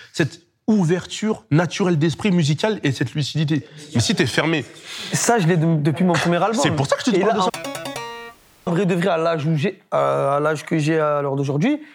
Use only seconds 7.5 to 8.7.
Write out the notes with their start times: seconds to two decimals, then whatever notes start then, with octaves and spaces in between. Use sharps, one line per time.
7.54 E3
7.64 C#4
7.75 E3
7.85 C#4
7.96 A#3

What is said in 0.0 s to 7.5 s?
cette ouverture naturelle d'esprit musical et cette lucidité. Mais si t'es fermé, Ça, je l'ai de- depuis mon premier album. C'est pour ça que je te Et parle là, de ça.